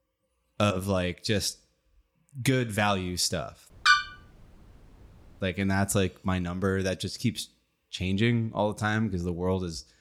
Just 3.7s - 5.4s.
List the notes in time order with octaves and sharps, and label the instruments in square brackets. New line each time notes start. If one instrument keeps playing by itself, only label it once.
[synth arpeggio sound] D6 F#6 G6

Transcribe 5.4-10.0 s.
Like and that's like my number that just keeps changing all the time because the world is